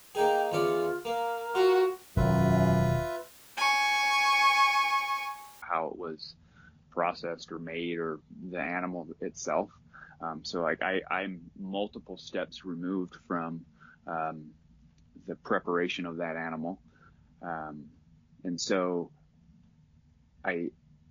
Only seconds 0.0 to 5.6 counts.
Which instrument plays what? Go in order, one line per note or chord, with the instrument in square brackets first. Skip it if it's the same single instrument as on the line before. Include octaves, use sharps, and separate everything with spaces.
[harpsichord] A#3 D#4 G#4 [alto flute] G5
[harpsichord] E2 C#4 D5 [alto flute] F4
[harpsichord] A#3 [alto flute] A#4
[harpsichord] F4 [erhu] F#4
[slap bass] E1 D#3 [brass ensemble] F#2 [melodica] F4 B4 E5
[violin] G#5 C#6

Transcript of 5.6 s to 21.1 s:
how it was processed or made or the animal itself. Um, so like I, I'm multiple steps removed from um, the preparation of that animal. Um, and so I,